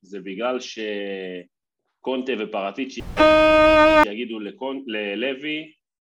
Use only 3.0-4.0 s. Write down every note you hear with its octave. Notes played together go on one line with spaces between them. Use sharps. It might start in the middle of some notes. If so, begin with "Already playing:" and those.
D#4